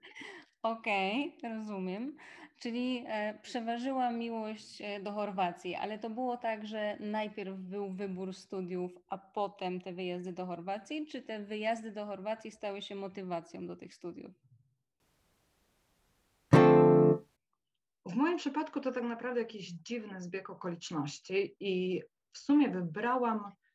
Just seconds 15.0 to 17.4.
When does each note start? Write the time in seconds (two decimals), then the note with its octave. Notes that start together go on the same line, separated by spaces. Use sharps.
16.53 D3 F3 A3 C4 A4